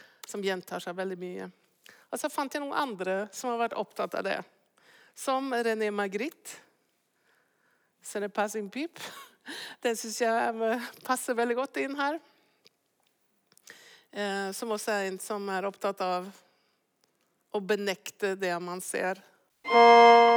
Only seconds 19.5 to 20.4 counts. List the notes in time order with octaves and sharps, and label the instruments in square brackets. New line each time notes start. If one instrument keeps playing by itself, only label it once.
[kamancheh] A#3 C6